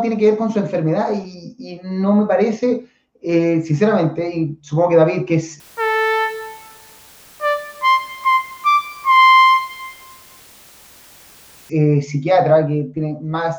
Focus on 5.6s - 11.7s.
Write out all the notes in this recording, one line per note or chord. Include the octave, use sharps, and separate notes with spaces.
A4
D5
C6
C6
D6
C6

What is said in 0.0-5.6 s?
tiene que ver con su enfermedad y, no me parece, eh, sinceramente, y supongo que David, que es